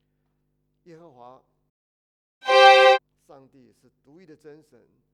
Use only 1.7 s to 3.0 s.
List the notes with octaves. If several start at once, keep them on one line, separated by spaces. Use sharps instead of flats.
G4 C5 G5